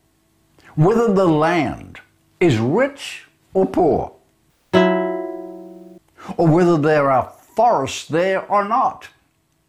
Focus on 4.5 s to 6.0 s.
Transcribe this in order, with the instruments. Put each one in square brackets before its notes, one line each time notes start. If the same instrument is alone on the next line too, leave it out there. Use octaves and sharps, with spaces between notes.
[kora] F#3 E4 F4 E5